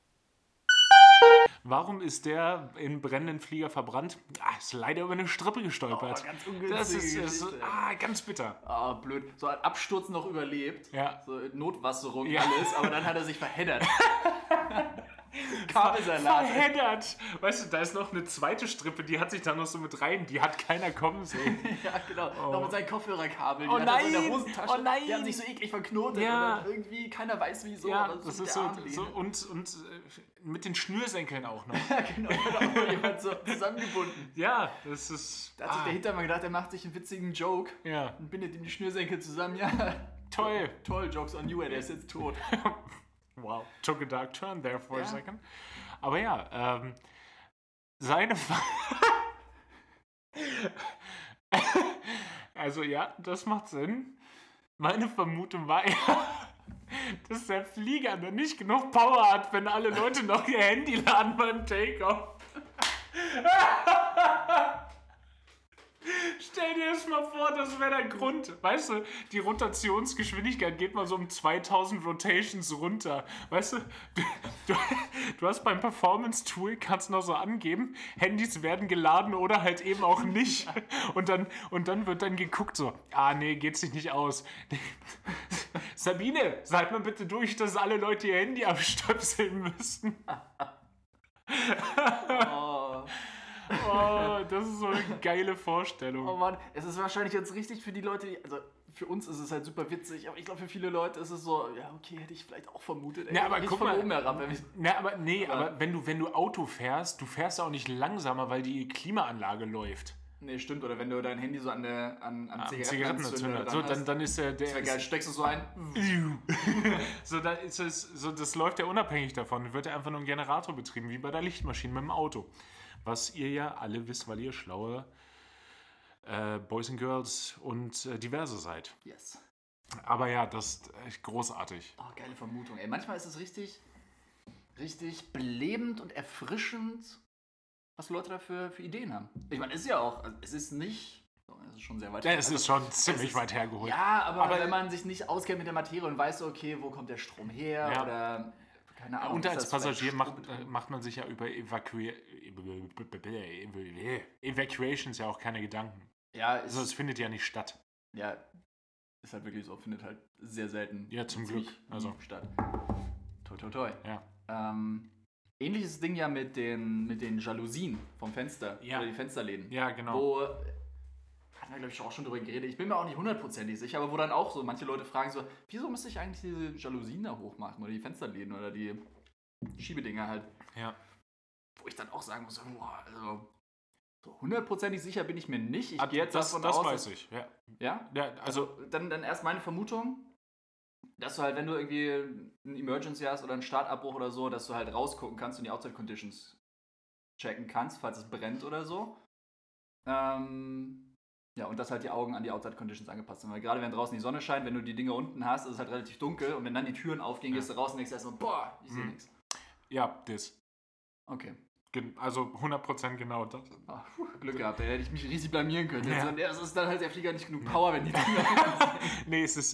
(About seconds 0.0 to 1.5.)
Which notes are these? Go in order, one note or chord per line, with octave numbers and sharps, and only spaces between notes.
F#6
G5
A#4